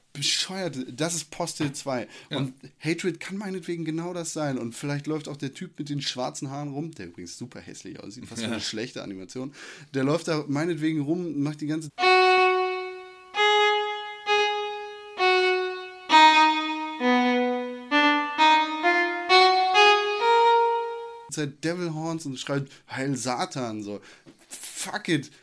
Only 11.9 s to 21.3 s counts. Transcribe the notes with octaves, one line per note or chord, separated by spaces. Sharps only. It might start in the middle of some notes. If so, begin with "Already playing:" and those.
F#4
G#4
G#4
F#4
D#4
B3
D4
D#4
F4
F#4
G#4
A#4